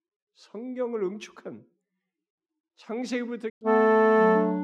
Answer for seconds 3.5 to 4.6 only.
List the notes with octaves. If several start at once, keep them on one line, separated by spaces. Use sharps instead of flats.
A3 B3 A4
B3
F#3
D4